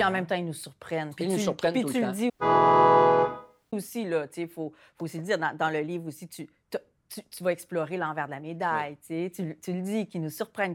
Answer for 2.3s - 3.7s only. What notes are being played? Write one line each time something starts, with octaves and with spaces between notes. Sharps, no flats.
D2 B2 E3 G#4 B4